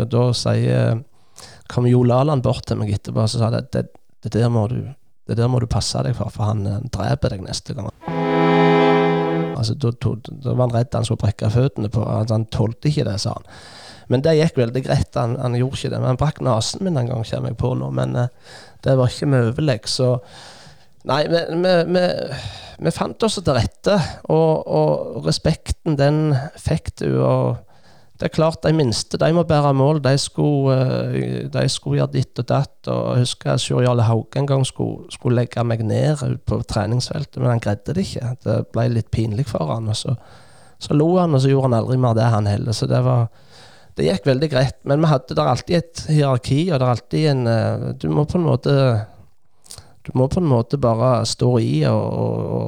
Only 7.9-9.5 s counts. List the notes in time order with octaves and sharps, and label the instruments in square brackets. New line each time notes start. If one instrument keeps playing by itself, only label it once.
[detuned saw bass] E3 [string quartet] C4 E4 G#4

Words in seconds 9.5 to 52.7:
Altså, da, var han redd han skulle brekke føttene på altså, Han tålte ikke det, sa han. Men det gikk veldig greit. Han, han gjorde ikke det. Men han brakk nesen min en gang, kommer jeg på nå. Men uh, det var ikke med overlegg, så Nei, vi, vi, vi, vi, fant oss til rette, og, og respekten, den fikk du. og det er klart, de minste de må bære mål. De skulle, eh, de skulle gjøre ditt og datt. og Jeg husker Sjur Jarle Hauge en gang skulle, skulle, legge meg ned på treningsfeltet, men han greide det ikke. Det ble litt pinlig for han, og så, så lo han, og så gjorde han aldri mer det, han heller. Så det var det gikk veldig greit. Men vi hadde der alltid et hierarki, og det er alltid en eh, Du må på en måte du må på en måte bare stå i og, og,